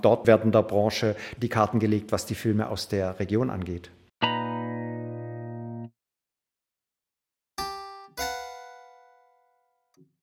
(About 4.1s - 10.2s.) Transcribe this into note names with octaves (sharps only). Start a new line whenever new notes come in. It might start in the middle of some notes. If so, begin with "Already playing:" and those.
A#2 D#4 B4 A#5 B5
G4 A5
B4 F5 F#5 A5